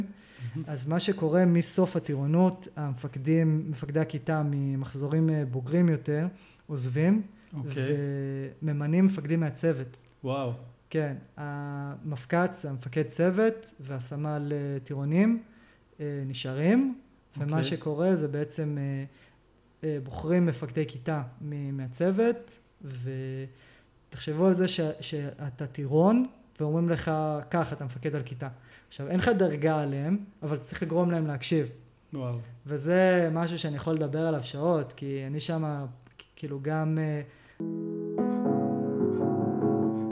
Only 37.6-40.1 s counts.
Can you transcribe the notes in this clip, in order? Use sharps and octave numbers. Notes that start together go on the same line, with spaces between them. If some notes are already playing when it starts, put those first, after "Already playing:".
Already playing: E3 G#3
G#3 B3
A2 C#3
G#2 B2
A2 C#3
G#2 B2
A2 C#3
A2